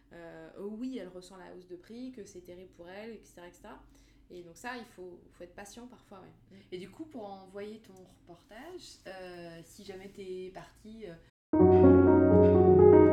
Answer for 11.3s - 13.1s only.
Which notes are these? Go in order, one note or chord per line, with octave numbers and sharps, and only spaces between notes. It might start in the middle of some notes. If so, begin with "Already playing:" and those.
D#4
F#2 F#4
C#4
F#3
D#4
F#2 G#4
F#4
D#3 F#3
G#4
D#4